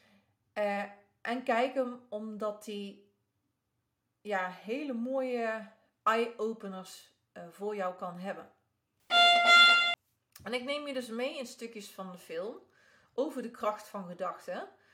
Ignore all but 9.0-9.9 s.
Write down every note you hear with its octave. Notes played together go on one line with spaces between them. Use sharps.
F5
F5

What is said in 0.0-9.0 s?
Uh, en kijk hem omdat hij ja, hele mooie eye-openers voor jou kan hebben.